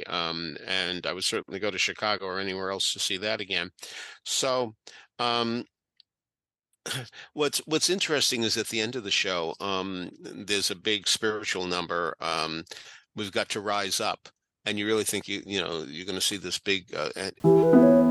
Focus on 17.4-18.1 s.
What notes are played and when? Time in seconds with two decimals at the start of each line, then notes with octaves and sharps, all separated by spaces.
17.44 E3 G4
17.63 B4
17.73 B3 E4
17.83 C#5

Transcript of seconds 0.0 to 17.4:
Um, and I would certainly go to Chicago or anywhere else to see that again. So, um, what's what's interesting is at the end of the show, um, there's a big spiritual number. Um, we've got to rise up, and you really think you you know you're going to see this big, uh, and,